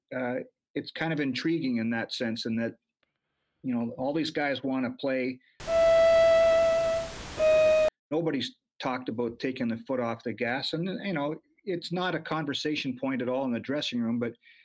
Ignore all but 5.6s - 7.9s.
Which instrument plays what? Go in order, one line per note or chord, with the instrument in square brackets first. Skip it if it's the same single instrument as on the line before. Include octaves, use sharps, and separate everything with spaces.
[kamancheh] E5
D#5